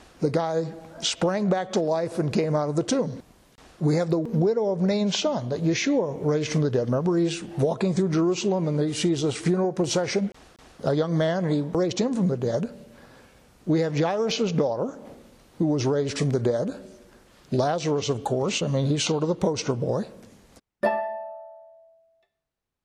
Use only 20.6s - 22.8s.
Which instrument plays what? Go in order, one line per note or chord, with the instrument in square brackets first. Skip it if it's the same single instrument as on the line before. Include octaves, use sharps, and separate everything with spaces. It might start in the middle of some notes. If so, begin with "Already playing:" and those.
[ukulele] D5 E5 A5